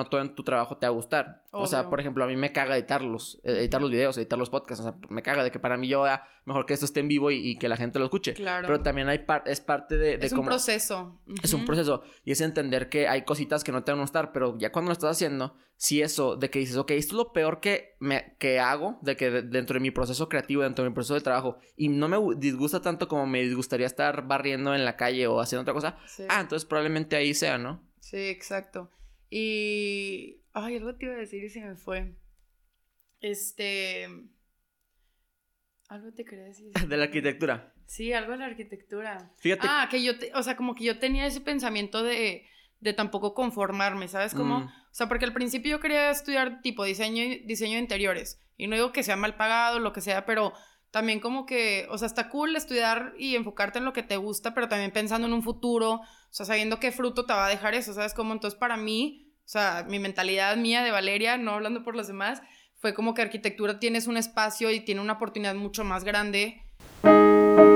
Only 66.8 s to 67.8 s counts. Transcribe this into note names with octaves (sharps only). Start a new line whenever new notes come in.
G#3 D#4 G#4
G#3 D#4 G#4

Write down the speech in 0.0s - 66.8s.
no todo en tu trabajo te va a gustar. O sea, por ejemplo, a mí me caga editarlos, eh, editar los videos, editar los podcasts, o sea, me caga de que para mí yo ah, mejor que esto esté en vivo y, que la gente lo escuche. Claro. Pero también hay es parte de, Es un proceso. Es un proceso y es entender que hay cositas que no te van a gustar, pero ya cuando lo estás haciendo, si eso de que dices, ok, esto es lo peor que, me, que hago, de que dentro de mi proceso creativo, dentro de mi proceso de trabajo, y no me disgusta tanto como me disgustaría estar barriendo en la calle o haciendo otra cosa. Ah, entonces probablemente ahí sea, ¿no? Sí, exacto. Y. Ay, algo te iba a decir y se me fue. Este. Algo te quería decir. De la arquitectura. Sí, algo de la arquitectura. Fíjate. Ah, que yo, o sea, como que yo tenía ese pensamiento de, de tampoco conformarme, ¿sabes? Como, mm. o sea, porque al principio yo quería estudiar tipo diseño, diseño de interiores. Y no digo que sea mal pagado, lo que sea, pero también como que, o sea, está cool estudiar y enfocarte en lo que te gusta, pero también pensando en un futuro, o sea, sabiendo qué fruto te va a dejar eso, ¿sabes? Como entonces para mí, o sea, mi mentalidad mía de Valeria, no hablando por los demás, fue como que arquitectura tienes un espacio y tiene una oportunidad mucho más grande